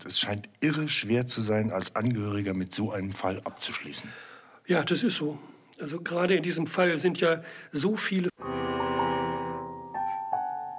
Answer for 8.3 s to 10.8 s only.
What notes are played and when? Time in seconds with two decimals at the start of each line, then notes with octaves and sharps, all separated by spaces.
8.41 E2 C3 E3 C#6 D#6
8.60 C6 D6
8.80 A#5 C6
8.98 G#5 A#5
9.94 G5 A5
10.32 F#5 G#5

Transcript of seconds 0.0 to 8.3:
Es scheint irre schwer zu sein, als Angehöriger mit so einem Fall abzuschließen. Ja, das ist so. Also gerade in diesem Fall sind ja so viele